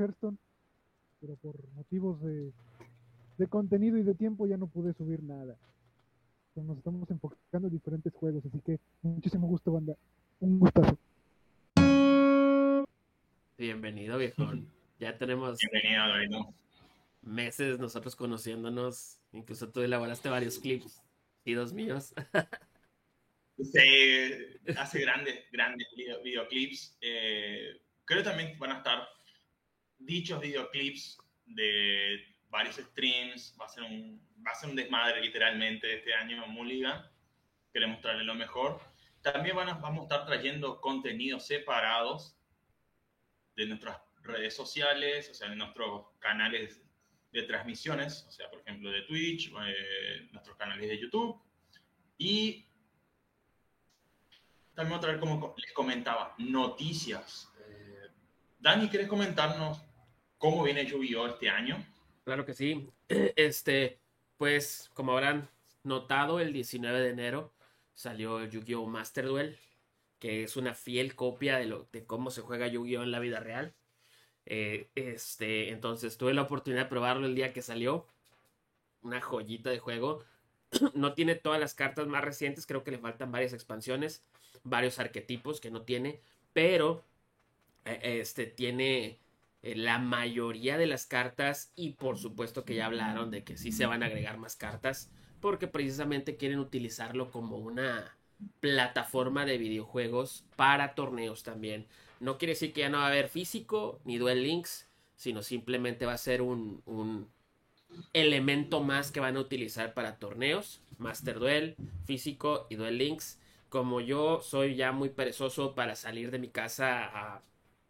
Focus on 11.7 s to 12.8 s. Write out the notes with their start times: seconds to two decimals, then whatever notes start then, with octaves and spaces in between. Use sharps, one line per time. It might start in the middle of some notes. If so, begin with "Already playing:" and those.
11.77 C#4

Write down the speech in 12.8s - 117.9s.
Bienvenido, viejón. Ya tenemos Bienvenido, meses nosotros conociéndonos. Incluso tú elaboraste varios clips y dos míos. Se hace grandes, grandes videoclips. Eh, creo también van a estar dichos videoclips de varios streams. Va a ser un, va a ser un desmadre literalmente este año en Mulligan. queremos traerle lo mejor. También van a, vamos a estar trayendo contenidos separados de nuestras redes sociales, o sea, de nuestros canales de transmisiones, o sea, por ejemplo, de Twitch, eh, nuestros canales de YouTube. Y también otra vez, como les comentaba, noticias. Eh, Dani, ¿quieres comentarnos cómo viene yu este año? Claro que sí. Este, pues, como habrán notado, el 19 de enero salió Yu-Gi-Oh! Master Duel, que es una fiel copia de, lo, de cómo se juega Yu-Gi-Oh! en la vida real. Eh, este, entonces tuve la oportunidad de probarlo el día que salió. Una joyita de juego. no tiene todas las cartas más recientes, creo que le faltan varias expansiones, varios arquetipos que no tiene, pero eh, este tiene eh, la mayoría de las cartas y por supuesto que ya hablaron de que sí se van a agregar más cartas porque precisamente quieren utilizarlo como una plataforma de videojuegos para torneos también. No quiere decir que ya no va a haber físico ni duel links, sino simplemente va a ser un, un elemento más que van a utilizar para torneos, Master Duel, físico y Duel Links. Como yo soy ya muy perezoso para salir de mi casa